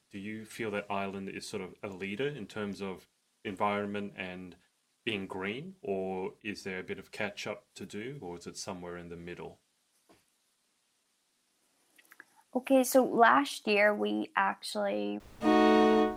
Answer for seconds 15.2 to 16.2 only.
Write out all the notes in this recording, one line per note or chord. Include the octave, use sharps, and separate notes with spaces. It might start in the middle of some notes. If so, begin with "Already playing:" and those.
A3 D#4 F#4